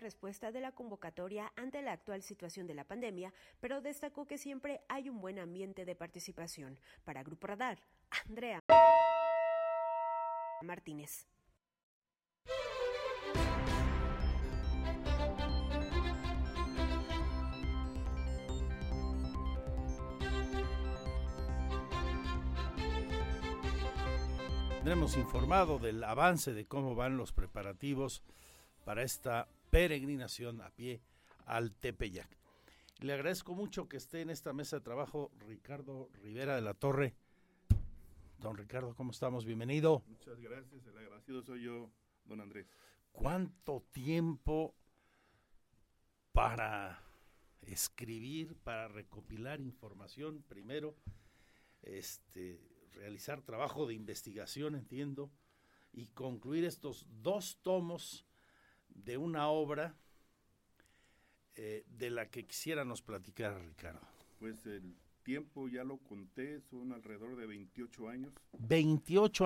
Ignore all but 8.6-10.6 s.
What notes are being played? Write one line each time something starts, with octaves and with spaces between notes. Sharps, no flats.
E5 A#5